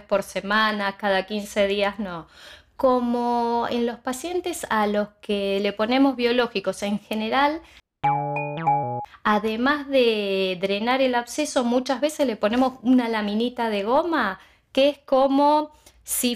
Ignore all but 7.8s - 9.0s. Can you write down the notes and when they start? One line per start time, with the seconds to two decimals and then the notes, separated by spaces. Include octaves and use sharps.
8.04 D3 G#5
8.36 A5
8.57 E3
8.66 D3 G#5
8.83 B2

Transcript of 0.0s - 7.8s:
por semana, cada 15 días, no como en los pacientes a los que le ponemos biológicos en general,